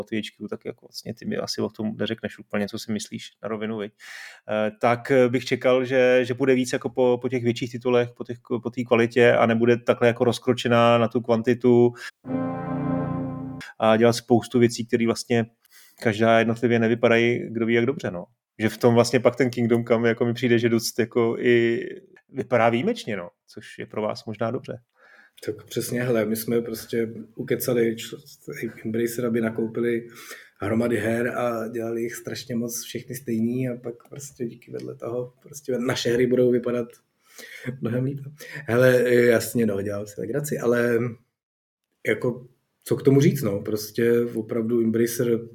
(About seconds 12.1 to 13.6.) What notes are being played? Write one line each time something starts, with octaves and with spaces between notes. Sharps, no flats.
A#1 F2 D3 C4